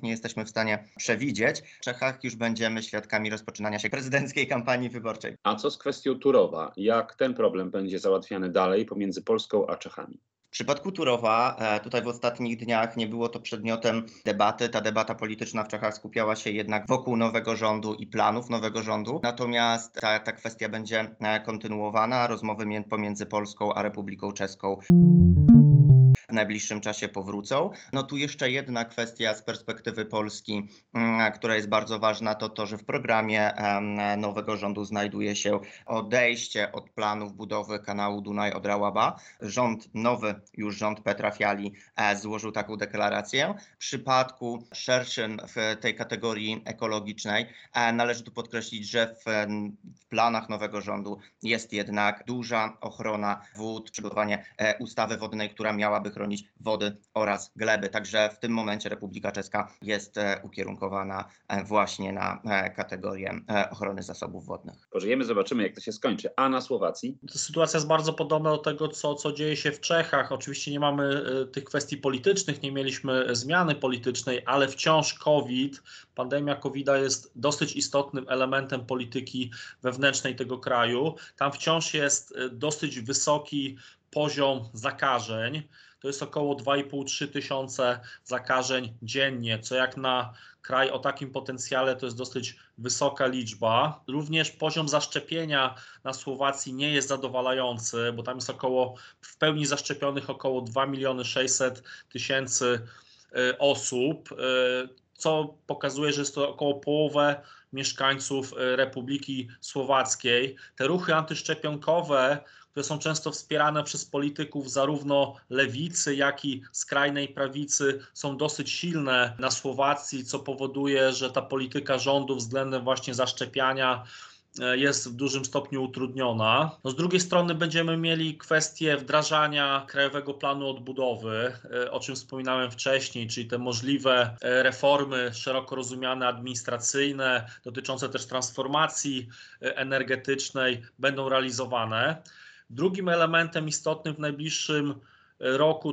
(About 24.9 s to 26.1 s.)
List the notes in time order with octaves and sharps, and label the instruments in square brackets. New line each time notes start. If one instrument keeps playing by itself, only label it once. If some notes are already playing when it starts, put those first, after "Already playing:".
Already playing: [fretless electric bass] F3
D3
F2
D3
A#3
D3
C3
C3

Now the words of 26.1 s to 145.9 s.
w najbliższym czasie powrócą. No tu jeszcze jedna kwestia z perspektywy Polski, mm, która jest bardzo ważna, to to, że w programie nowego rządu znajduje się odejście od planów budowy kanału Dunaj-Odra-Łaba. Rząd, nowy już rząd Petra Fiali e, złożył taką deklarację. W przypadku szerszym w tej kategorii ekologicznej e, należy tu podkreślić, że w, planach nowego rządu jest jednak duża ochrona wód, przygotowanie e, ustawy wodnej, która miałaby chronić wody oraz gleby. Także w tym momencie Republika Czeska jest ukierunkowana właśnie na kategorię ochrony zasobów wodnych. Pożyjemy, zobaczymy, jak to się skończy. A na Słowacji? Sytuacja jest bardzo podobna do tego, co, co dzieje się w Czechach. Oczywiście nie mamy tych kwestii politycznych, nie mieliśmy zmiany politycznej, ale wciąż COVID, pandemia COVID jest dosyć istotnym elementem polityki wewnętrznej tego kraju. Tam wciąż jest y, dosyć wysoki poziom zakażeń. To jest około 2,5-3 tysiące zakażeń dziennie, co jak na kraj o takim potencjale to jest dosyć wysoka liczba. Również poziom zaszczepienia na Słowacji nie jest zadowalający, bo tam jest około w pełni zaszczepionych około 2 miliony 600 tysięcy y, osób, y, co pokazuje, że jest to około połowę mieszkańców y, Republiki Słowackiej. Te ruchy antyszczepionkowe, które są często wspierane przez polityków zarówno lewicy, jak i skrajnej prawicy, są dosyć silne na Słowacji, co powoduje, że ta polityka rządu względem właśnie zaszczepiania e, jest w dużym stopniu utrudniona. No z drugiej strony będziemy mieli kwestię wdrażania Krajowego Planu Odbudowy, e, o czym wspominałem wcześniej, czyli te możliwe e, reformy szeroko rozumiane administracyjne, dotyczące też transformacji energetycznej będą realizowane. Drugim elementem istotnym w najbliższym e, roku